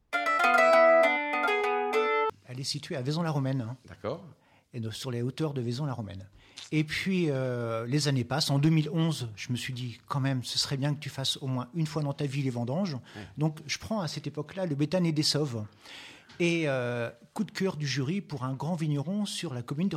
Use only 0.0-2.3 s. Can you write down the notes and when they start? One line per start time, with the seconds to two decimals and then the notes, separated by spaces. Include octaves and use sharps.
0.13 D4 F5
0.26 E5
0.39 B3 F4 F5
0.54 F5
0.58 E4 E5
0.73 B3
1.03 D4
1.33 B3
1.43 F5
1.48 G#4 G#5
1.64 B3
1.93 D4 A4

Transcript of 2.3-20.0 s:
Elle est située à Vaison-la-Romaine. Hein. D'accord. Et sur les hauteurs de Vaison-la-Romaine. Et puis, euh, les années passent. En 2011, je me suis dit, quand même, ce serait bien que tu fasses au moins une fois dans ta vie les vendanges. Donc, je prends à cette époque-là le béthane et des sauves. Et euh, coup de cœur du jury pour un grand vigneron sur la commune de